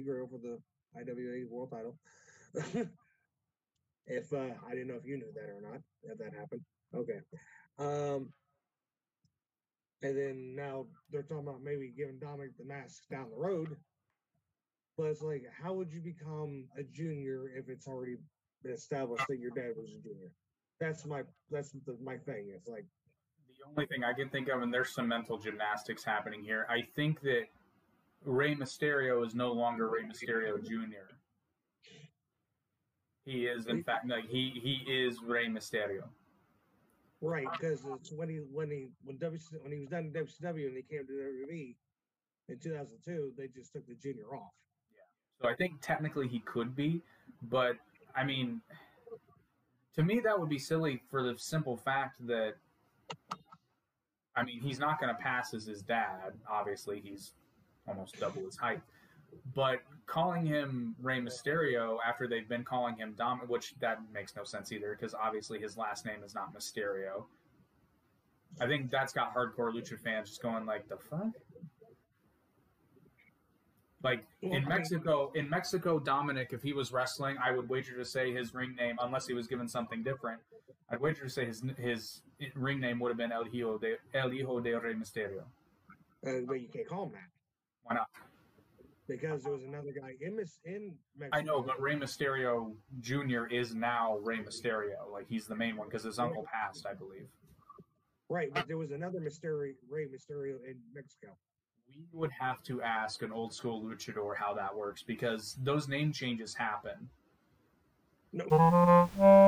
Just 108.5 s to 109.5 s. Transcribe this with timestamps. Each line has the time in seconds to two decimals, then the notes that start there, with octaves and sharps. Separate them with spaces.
108.51 D#3
108.58 E3
108.71 F3
108.86 F3
109.14 G3